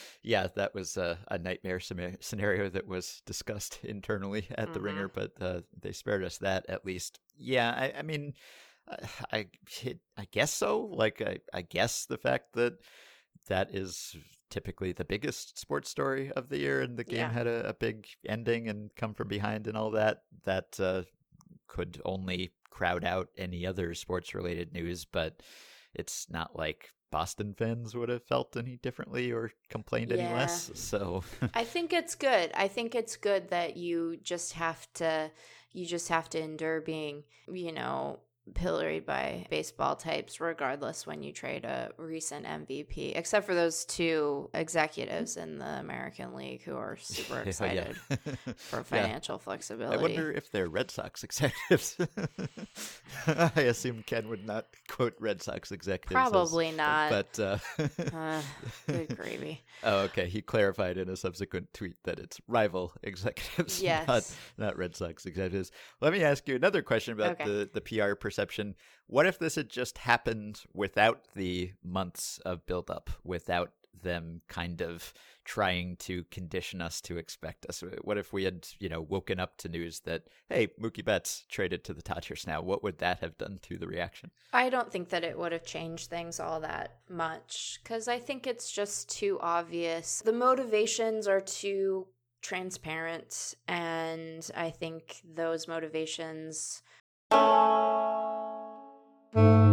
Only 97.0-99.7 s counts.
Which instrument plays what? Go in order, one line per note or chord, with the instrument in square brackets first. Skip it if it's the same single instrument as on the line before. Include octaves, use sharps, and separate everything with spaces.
[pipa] A3 C#4
[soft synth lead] G#2 [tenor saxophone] A3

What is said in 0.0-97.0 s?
yeah. That was a, a nightmare scenario- scenario that was discussed internally at the Mhm. Ringer, but uh, they spared us that at least. Yeah, I, I mean, uh, I I guess so. Like, I, I guess the fact that that is typically the biggest sports story of the year, and the game Yeah. had a, a big ending and come from behind and all that. That uh, could only crowd out any other sports related news, but it's not like Boston fans would have felt any differently or complained any less. So I think it's good. I think it's good that you just have to you just have to endure being, you know, pilloried by baseball types regardless when you trade a recent MVP, except for those two executives in the American League who are super excited for Yeah. financial I flexibility. wonder if they're Red Sox executives. I assume Ken would not quote Red Sox executives. as- Probably not. But uh, Uh, good gravy. oh, okay. He clarified in a subsequent tweet that it's rival executives, Yes. not not Red Sox executives. Let me ask you another question about Okay. the the PR What if this had just happened without the months of buildup, without them kind of trying to condition us to expect us? What if we had, you know, woken up to news that hey, Mookie Betts traded to the Dodgers now? What would that have done to the reaction? I don't think that it would have changed things all that much because I think it's just too obvious. The motivations are too transparent, and I think those motivations